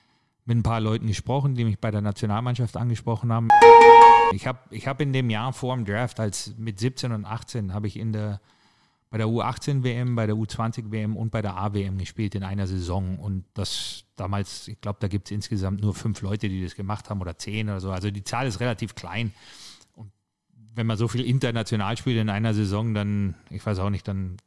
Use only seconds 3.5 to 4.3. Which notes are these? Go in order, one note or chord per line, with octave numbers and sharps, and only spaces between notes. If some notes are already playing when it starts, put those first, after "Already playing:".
Already playing: G#5
A#4
A#4
C#5